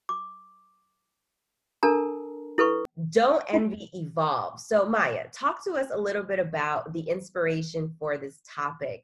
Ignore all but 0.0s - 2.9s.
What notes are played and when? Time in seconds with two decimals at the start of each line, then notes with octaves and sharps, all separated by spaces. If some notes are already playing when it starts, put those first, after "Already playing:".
0.09 D6
1.83 D4 A4 A#4 A5 A#5
2.58 E4 A4 B4 C#6